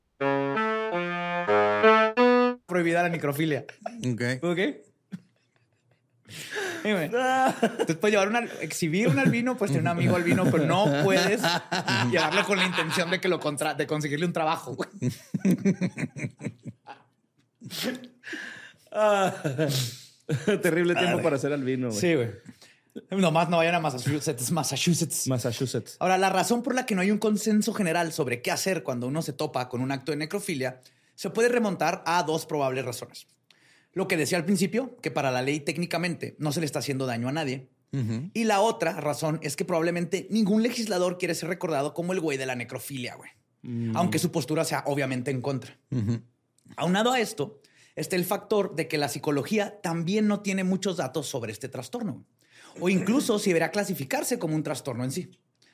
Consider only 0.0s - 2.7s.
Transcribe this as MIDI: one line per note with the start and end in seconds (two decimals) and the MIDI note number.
0.21 0.52 49
0.54 0.88 57
0.92 1.42 53
1.47 1.81 44
1.83 2.05 57
2.17 2.48 59